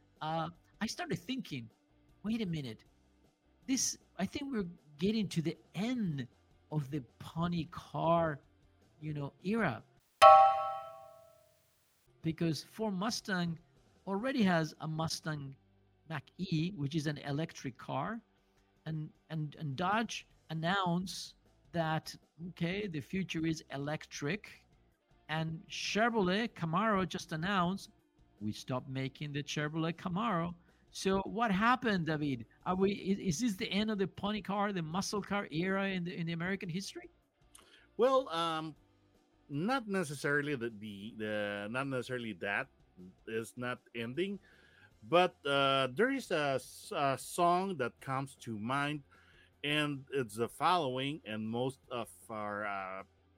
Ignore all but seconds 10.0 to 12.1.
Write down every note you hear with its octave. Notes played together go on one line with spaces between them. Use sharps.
D#5 E5 G5 C#6 E6